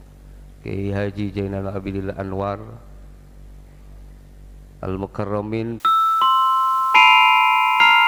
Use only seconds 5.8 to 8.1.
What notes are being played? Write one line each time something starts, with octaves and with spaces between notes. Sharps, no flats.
E6
C6
A5 B5 C7 D7 D#7 F7
A#5 F6 C7 F7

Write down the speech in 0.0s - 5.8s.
Kiai Haji Jainal Abidillah Anwar Al-Mukarramin